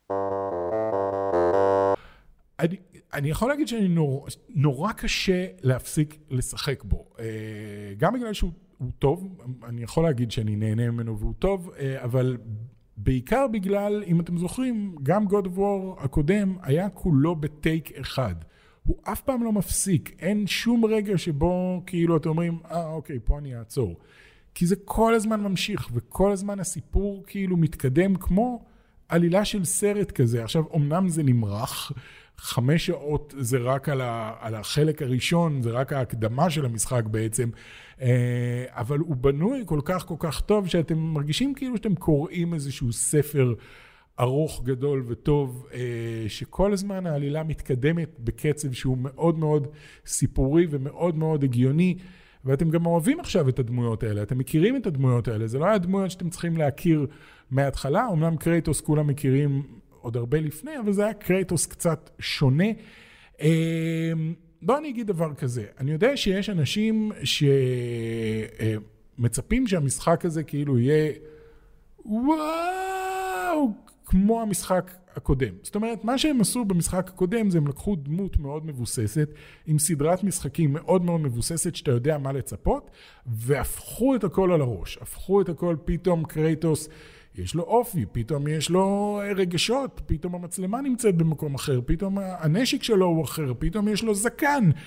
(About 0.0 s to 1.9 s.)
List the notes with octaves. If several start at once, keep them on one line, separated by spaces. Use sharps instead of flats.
G2
G2
F2
A2
G2
G2
F2
G2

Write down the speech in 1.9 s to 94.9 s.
אני, אני יכול להגיד שאני נור, נורא קשה להפסיק לשחק בו, גם בגלל שהוא טוב, אני יכול להגיד שאני נהנה ממנו והוא טוב, אבל בעיקר בגלל, אם אתם זוכרים, גם God of War הקודם היה כולו בטייק אחד. הוא אף פעם לא מפסיק, אין שום רגע שבו כאילו אתם אומרים, אה אוקיי, פה אני אעצור. כי זה כל הזמן ממשיך, וכל הזמן הסיפור כאילו מתקדם כמו עלילה של סרט כזה. עכשיו, אמנם זה נמרח, חמש שעות זה רק על, ה, על החלק הראשון, זה רק ההקדמה של המשחק בעצם, אה, אבל הוא בנוי כל כך כל כך טוב, שאתם מרגישים כאילו שאתם קוראים איזשהו ספר. ארוך, גדול וטוב, אה, שכל הזמן העלילה מתקדמת בקצב שהוא מאוד מאוד סיפורי ומאוד מאוד הגיוני. ואתם גם אוהבים עכשיו את הדמויות האלה, אתם מכירים את הדמויות האלה, זה לא היה דמויות שאתם צריכים להכיר מההתחלה, אמנם קרייטוס כולם מכירים עוד הרבה לפני, אבל זה היה קרייטוס קצת שונה. אה, בואו אני אגיד דבר כזה, אני יודע שיש אנשים שמצפים אה, שהמשחק הזה כאילו יהיה וואו, כמו המשחק הקודם. זאת אומרת, מה שהם עשו במשחק הקודם זה הם לקחו דמות מאוד מבוססת, עם סדרת משחקים מאוד מאוד מבוססת, שאתה יודע מה לצפות, והפכו את הכל על הראש. הפכו את הכל, פתאום קרייטוס, יש לו אופי, פתאום יש לו רגשות, פתאום המצלמה נמצאת במקום אחר, פתאום הנשק שלו הוא אחר, פתאום יש לו זקן,